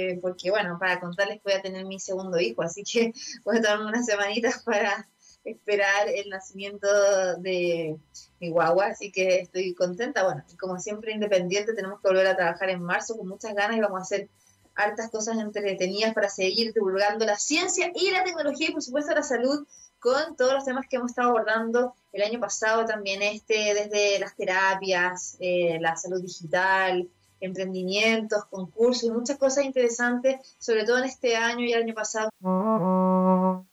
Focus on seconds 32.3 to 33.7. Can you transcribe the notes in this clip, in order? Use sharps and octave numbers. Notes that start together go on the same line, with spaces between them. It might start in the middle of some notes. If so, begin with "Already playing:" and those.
F#3
A3
E3
F#3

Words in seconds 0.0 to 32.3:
porque, bueno, para contarles voy a tener mi segundo hijo, así que voy a tomarme unas semanitas para esperar el nacimiento de mi guagua, así que estoy contenta. Bueno, como siempre independiente, tenemos que volver a trabajar en marzo con muchas ganas y vamos a hacer hartas cosas entretenidas para seguir divulgando la ciencia y la tecnología y por supuesto la salud con todos los temas que hemos estado abordando el año pasado también este, desde las terapias, eh, la salud digital, emprendimientos, concursos y muchas cosas interesantes, sobre todo en este año y el año pasado